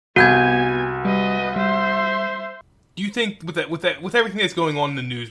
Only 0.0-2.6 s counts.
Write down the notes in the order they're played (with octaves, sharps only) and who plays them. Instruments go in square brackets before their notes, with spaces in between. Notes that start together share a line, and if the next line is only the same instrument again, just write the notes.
[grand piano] C2 [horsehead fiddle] B3 G#5 [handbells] F#4 G6 G#6
[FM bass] G3 [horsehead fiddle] B4 D#5
[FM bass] G3 [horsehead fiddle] C5 E5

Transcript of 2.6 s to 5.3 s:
do you think with that with that with everything that's going on in the news